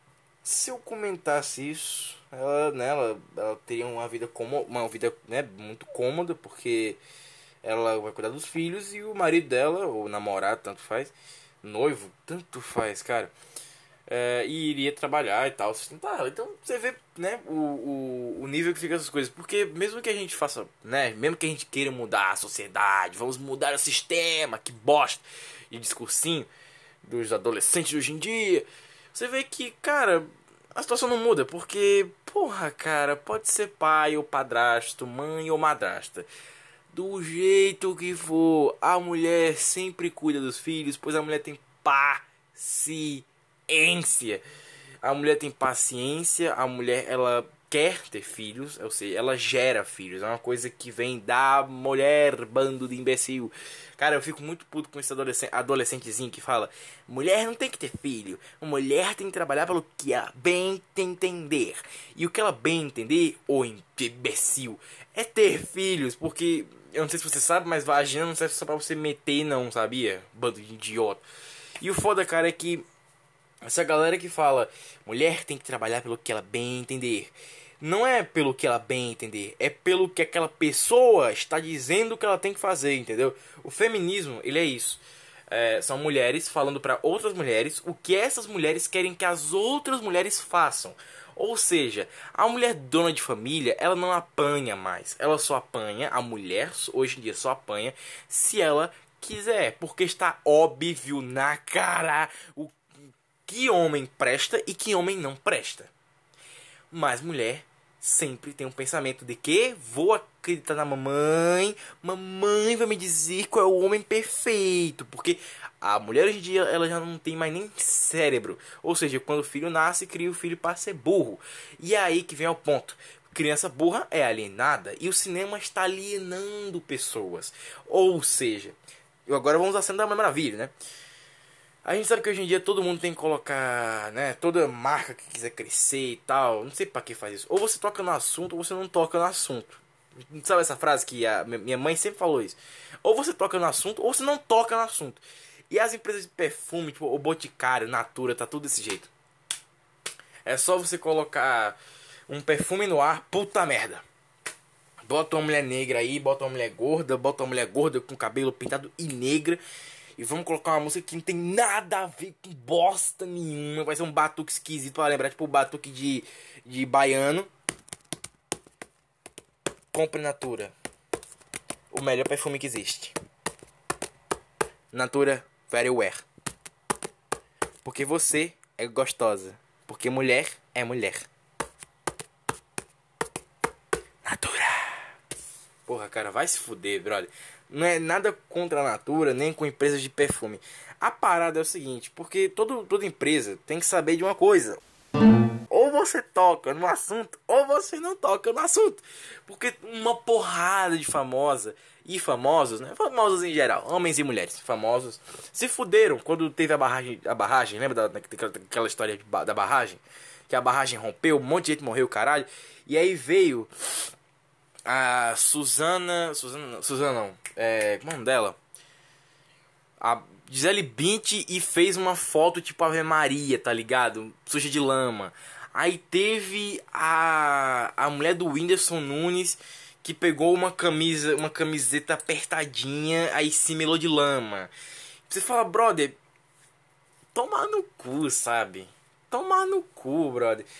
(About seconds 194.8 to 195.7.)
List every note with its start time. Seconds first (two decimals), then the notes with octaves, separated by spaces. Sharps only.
195.14 D3
195.20 A3
195.26 A#2